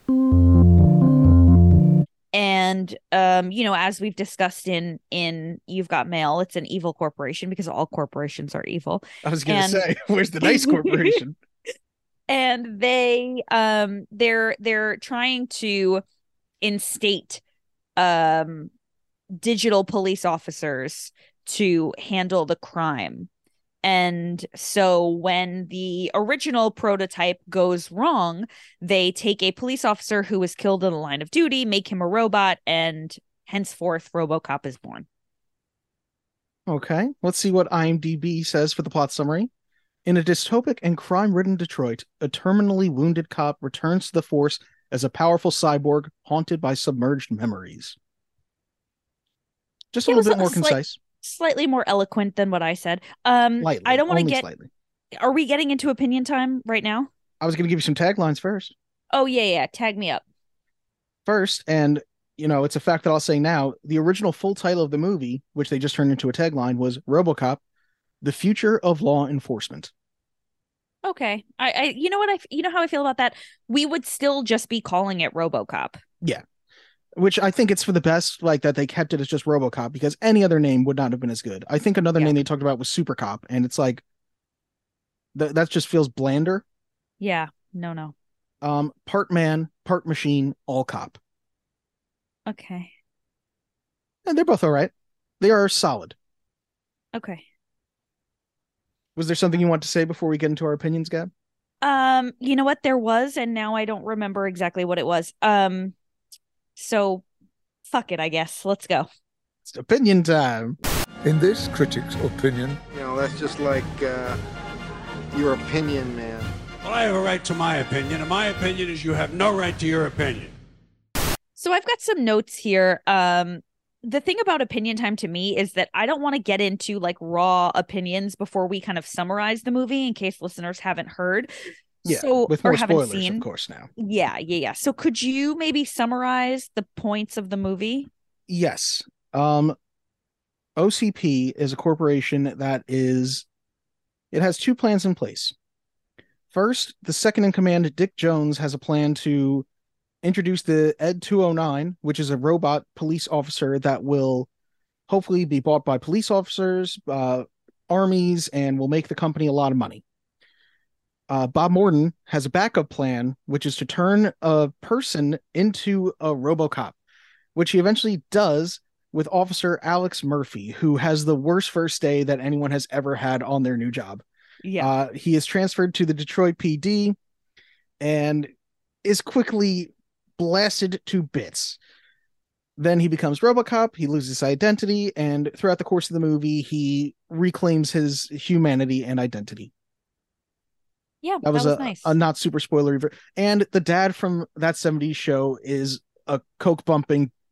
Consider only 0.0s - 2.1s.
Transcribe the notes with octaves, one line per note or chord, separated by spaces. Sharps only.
C4
F2
F3
D3
C4
F2
F3
D3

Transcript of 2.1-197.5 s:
and um you know as we've discussed in in You've Got Mail it's an evil corporation because all corporations are evil I was going to And- say, where's the nice corporation? and they um they're they're trying to instate um digital police officers to handle the crime and so when the original prototype goes wrong they take a police officer who was killed in the line of duty make him a robot and henceforth robocop is born Okay, let's see what IMDb says for the plot summary. In a dystopic and crime ridden Detroit, a terminally wounded cop returns to the force as a powerful cyborg haunted by submerged memories. Just a It little bit more slight- concise. Slightly more eloquent than what i said um Lightly. i don't want to get slightly. are we getting into opinion time right now I was going to give you some taglines first. Oh yeah, yeah. Tag me up. First, and you know, it's a fact that I'll say now, the original full title of the movie, which they just turned into a tagline, was RoboCop: The Future of Law Enforcement. Okay. I, I you know what I, you know how I feel about that? We would still just be calling it RoboCop. Which I think it's for the best, like that they kept it as just RoboCop because any other name would not have been as good. I think another Yeah. name they talked about was Super Cop, and it's like th- that just feels blander. Yeah. No, no. Um, part man, part machine, all cop, Okay. and they're both all right. They are solid. Okay. Was there something you want to say before we get into our opinions, Gab? Um, you know what there was and now I don't remember exactly what it was. Um so fuck it, I guess. Let's go. It's opinion time. In this critic's opinion, You know, that's just like uh, your opinion, man. Well, I have a right to my opinion, and my opinion is you have no right to your opinion. So I've got some notes here. Um the thing about opinion time to me is that I don't want to get into like raw opinions before we kind of summarize the movie in case listeners haven't heard. Yeah, so with or more haven't spoilers, seen. of course. Now, Yeah, yeah, yeah. So could you maybe summarize the points of the movie? yes. Um, OCP is a corporation that is. It has two plans in place. First, the second in command, Dick Jones, has a plan to introduce the Ed 209, which is a robot police officer that will hopefully be bought by police officers, uh, armies, and will make the company a lot of money. Uh, Bob Morton has a backup plan, which is to turn a person into a Robocop, which he eventually does with Officer Alex Murphy, who has the worst first day that anyone has ever had on their new job. Yeah. Uh, he is transferred to the Detroit PD and is quickly blasted to bits. Then he becomes Robocop, he loses his identity, and throughout the course of the movie, he reclaims his humanity and identity. Yeah, That was, a, nice. a not super spoilery. ver- And the dad from that 70s show is a coke bumping